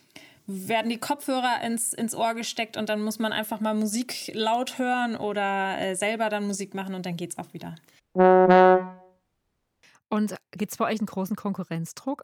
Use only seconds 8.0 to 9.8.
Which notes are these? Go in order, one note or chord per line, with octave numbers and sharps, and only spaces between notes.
F#3
F#3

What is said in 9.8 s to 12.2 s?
Und gibt es bei euch einen großen Konkurrenzdruck?